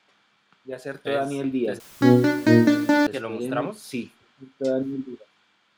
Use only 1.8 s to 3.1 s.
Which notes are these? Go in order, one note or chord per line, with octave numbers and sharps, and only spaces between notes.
B2 C#4
D4
A#2 D#4
D4
D4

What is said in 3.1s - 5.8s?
¿Es que lo mostramos? Sí, Daniel Díaz.